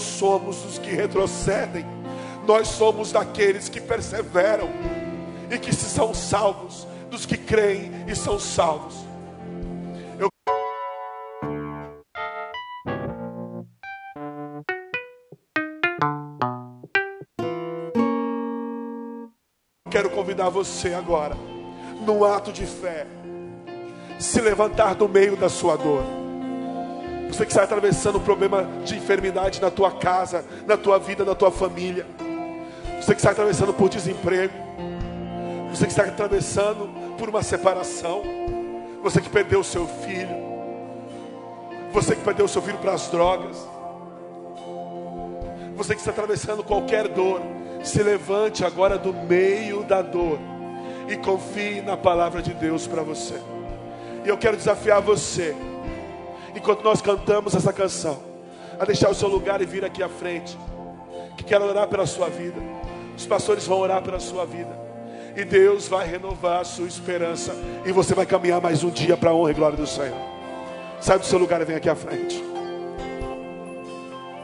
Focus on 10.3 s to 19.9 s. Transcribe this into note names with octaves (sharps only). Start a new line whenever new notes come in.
A4 C#5 F#5 B5
D2
A4 D#5 F5
B5
G#1 C#2 B2 E3 G4 C#5
A#2 F3
G5
D3
F#4
B4
D#4
F4
D3
B2
G4
E3 F4
A#3 C#4 C#5